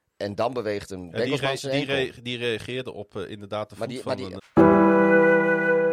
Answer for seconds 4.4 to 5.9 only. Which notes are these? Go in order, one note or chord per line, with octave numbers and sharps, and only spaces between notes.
E3 G3 B4 D5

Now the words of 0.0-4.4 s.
En dan beweegt een En die, re- reageerde op eh, inderdaad de voet Maar die, van maar, die, een...